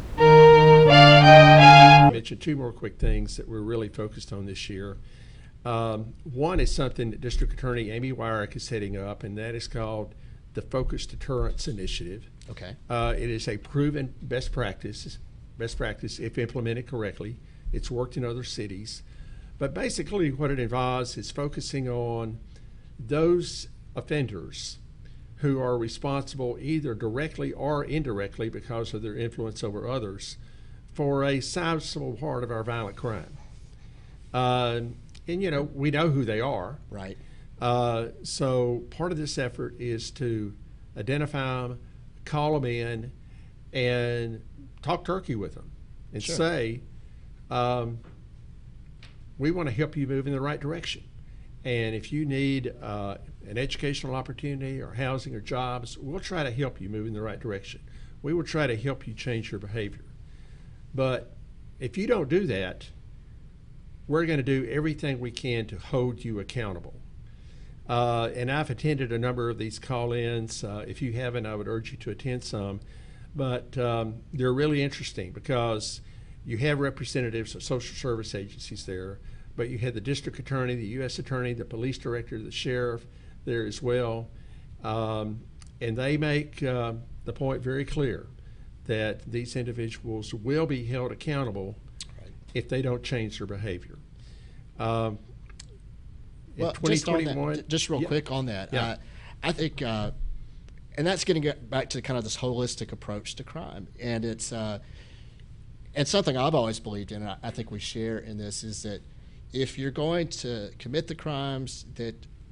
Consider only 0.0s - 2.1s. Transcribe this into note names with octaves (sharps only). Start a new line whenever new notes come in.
D#3 A#4
D#3
D3 D5 F5
D#5 G5
F5 G#5